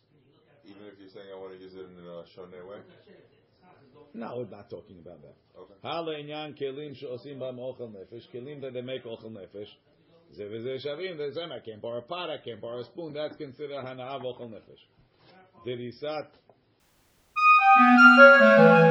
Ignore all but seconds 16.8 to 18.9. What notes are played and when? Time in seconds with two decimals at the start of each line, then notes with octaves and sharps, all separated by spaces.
17.37 D#6
17.59 G5
17.76 B3
17.97 F6
18.18 C#5
18.40 A3
18.58 E3
18.73 G#5